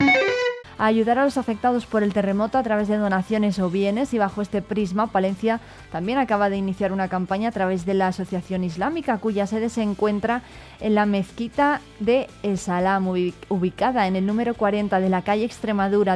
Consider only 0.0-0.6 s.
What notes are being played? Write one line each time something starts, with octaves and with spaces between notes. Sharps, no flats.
C#4
F#5
C5
G4
B4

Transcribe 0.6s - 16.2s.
ayudar a los afectados por el terremoto a través de donaciones o bienes y bajo este prisma, Palencia también acaba de iniciar una campaña a través de la Asociación Islámica, cuya sede se encuentra en la mezquita de El Salam, ubicada en el número 40 de la calle Extremadura